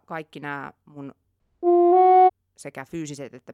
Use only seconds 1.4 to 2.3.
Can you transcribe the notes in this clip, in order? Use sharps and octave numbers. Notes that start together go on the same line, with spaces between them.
F4
F#4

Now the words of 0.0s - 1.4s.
kaikki nämä mun